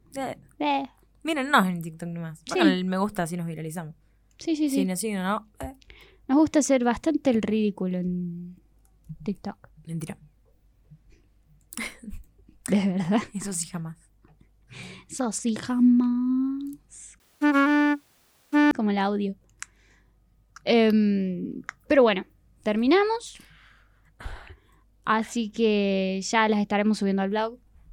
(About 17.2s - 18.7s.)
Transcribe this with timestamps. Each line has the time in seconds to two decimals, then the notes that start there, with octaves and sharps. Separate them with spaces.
17.41 D4
17.53 C#4
17.66 D4
18.53 D4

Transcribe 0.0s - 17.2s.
Eh, eh. mírennos en TikTok nomás. Sí. El me gusta así nos viralizamos. Sí, sí, sí. Si no, eh, Nos gusta hacer bastante el ridículo en TikTok. mentira. De verdad. Eso sí jamás. Eso sí, jamás.